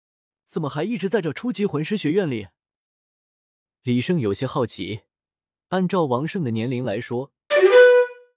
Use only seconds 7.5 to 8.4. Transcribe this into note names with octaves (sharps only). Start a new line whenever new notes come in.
D5
F#4
G4
B4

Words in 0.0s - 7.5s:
怎么还一直在这初级魂师学院里？李胜有些好奇。按照王胜的年龄来说，